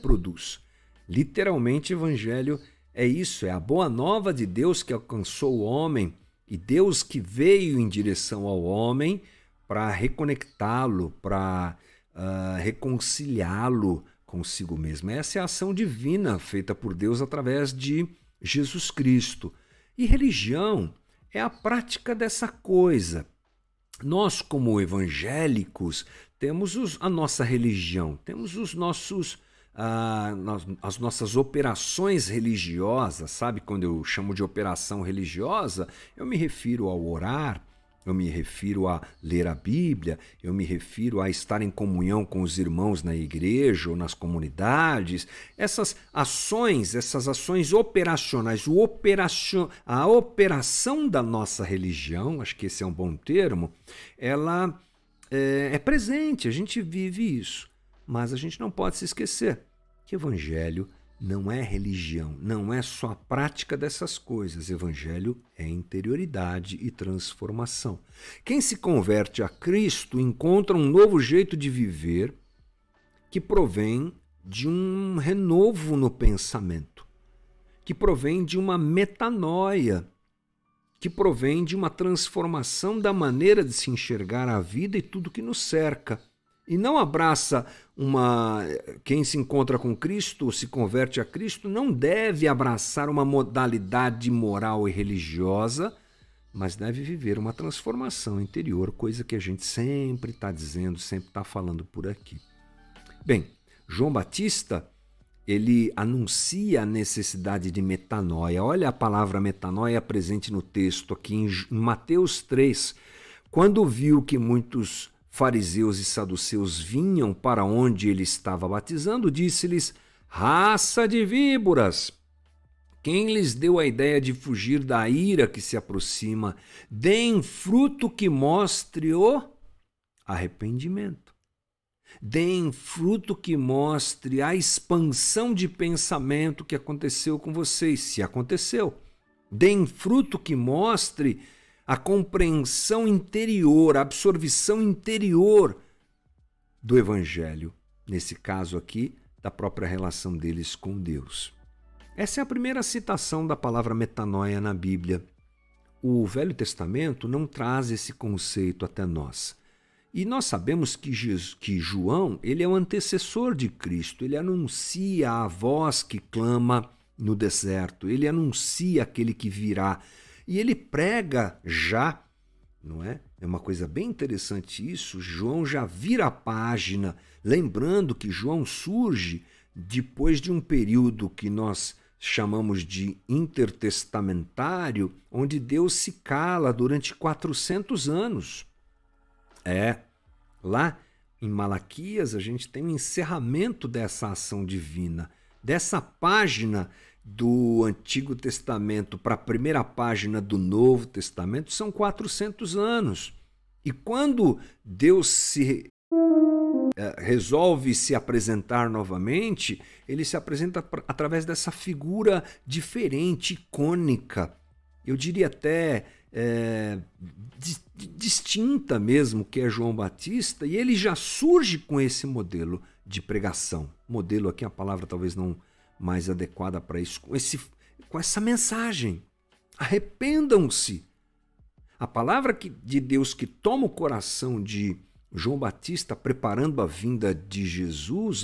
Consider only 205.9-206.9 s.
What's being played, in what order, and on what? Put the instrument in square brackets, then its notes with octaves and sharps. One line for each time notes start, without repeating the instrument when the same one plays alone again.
[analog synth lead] E4
D#4
C4